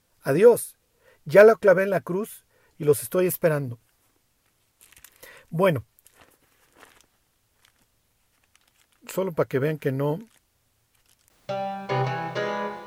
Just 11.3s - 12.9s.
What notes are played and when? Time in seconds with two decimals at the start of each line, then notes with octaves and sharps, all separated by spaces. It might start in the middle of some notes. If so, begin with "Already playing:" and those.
11.49 G3
11.89 C3 E3 G3 B3
12.04 E3 A3
12.35 F3 G#3 D4 B4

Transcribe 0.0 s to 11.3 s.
adiós. Ya la clavé en la cruz y los estoy esperando. Bueno, solo para que vean que no